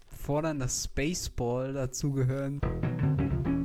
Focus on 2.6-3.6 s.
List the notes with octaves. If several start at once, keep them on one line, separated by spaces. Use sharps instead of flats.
E1
B2 D#3 E3 F#3
F#2 D3 C4
D2 G#2 F#3 C#4
C#2 C3 F3
D#1 E3 C4 C#4